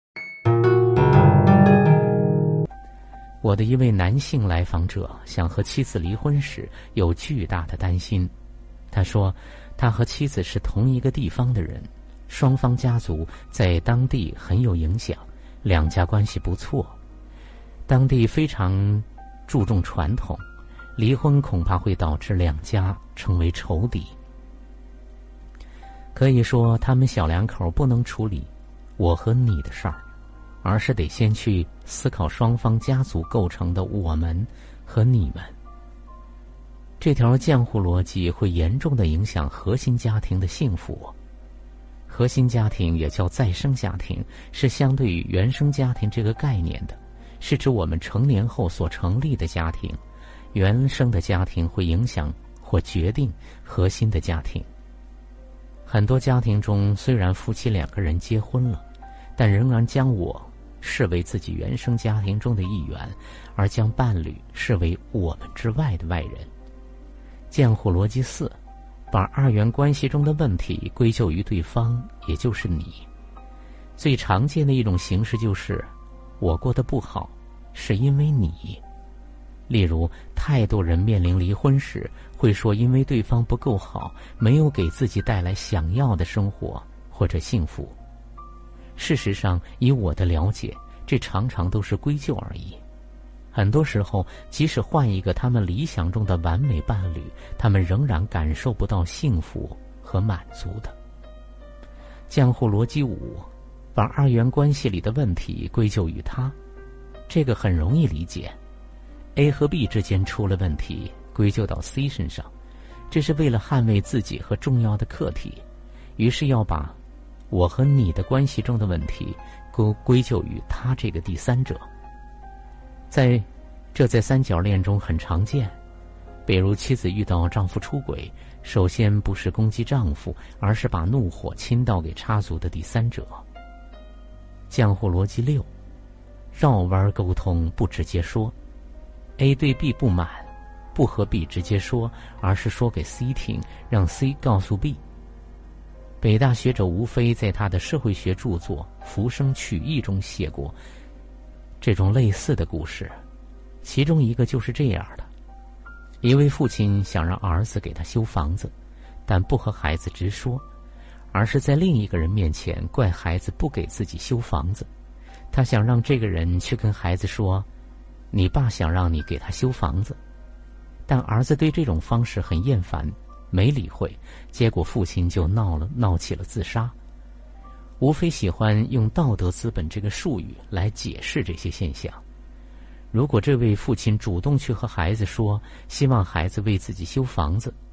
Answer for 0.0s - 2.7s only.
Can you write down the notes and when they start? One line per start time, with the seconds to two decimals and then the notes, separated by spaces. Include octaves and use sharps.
0.16 C#7
0.45 A#2
0.64 F#4
0.96 C#2
1.13 G1
1.47 G3
1.66 G#4
1.85 D#3